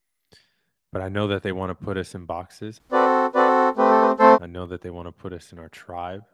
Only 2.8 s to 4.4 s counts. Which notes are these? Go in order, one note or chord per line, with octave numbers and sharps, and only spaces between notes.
C4 F#4 A4 B4 D5
C4 F#4 A4 B4 D5
A3 C4 G4 B4
A4
B4
A3 C4 A4 C5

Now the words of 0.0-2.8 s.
but I know that they want to put us in boxes.